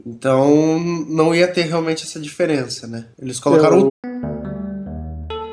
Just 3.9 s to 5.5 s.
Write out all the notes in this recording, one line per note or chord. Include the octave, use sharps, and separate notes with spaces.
B3
D2
G3
D#2
A4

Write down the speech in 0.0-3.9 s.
Então não ia ter realmente essa diferença, né? Eles colocaram Eu...